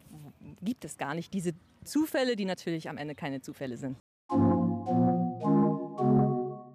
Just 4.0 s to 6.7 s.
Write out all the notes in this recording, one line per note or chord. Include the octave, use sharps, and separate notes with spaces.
G#2 F3 A#3 C#4 F4
A#2 F3 B3
D#3 G#3 C#4 F4
C#3 G#3 B3 F#4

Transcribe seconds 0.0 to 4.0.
gibt es gar nicht. Diese Zufälle, die natürlich am Ende keine Zufälle sind.